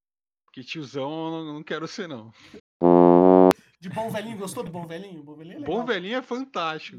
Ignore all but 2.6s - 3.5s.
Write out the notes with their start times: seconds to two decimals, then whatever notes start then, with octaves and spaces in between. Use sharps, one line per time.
2.82 F2
3.21 F#2